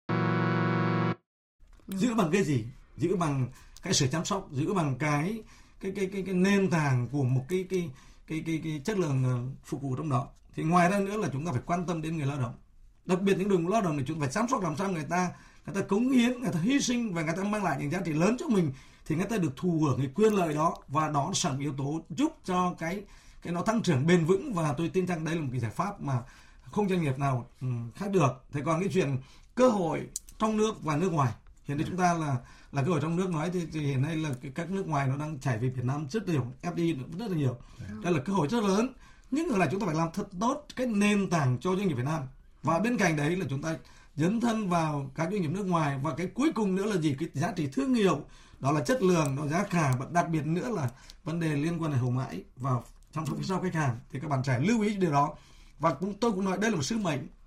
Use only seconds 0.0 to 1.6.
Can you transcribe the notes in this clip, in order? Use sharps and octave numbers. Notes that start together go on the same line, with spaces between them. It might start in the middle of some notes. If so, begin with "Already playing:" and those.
A#2 E3 F#3